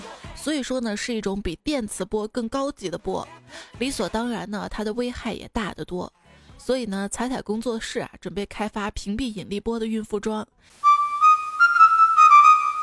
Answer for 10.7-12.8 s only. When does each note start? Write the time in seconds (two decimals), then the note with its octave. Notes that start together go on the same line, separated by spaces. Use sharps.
10.84 D6
11.21 D#6
11.60 F6
11.75 F6
11.79 E6
11.98 E6
12.17 D#6
12.30 D6
12.43 D#6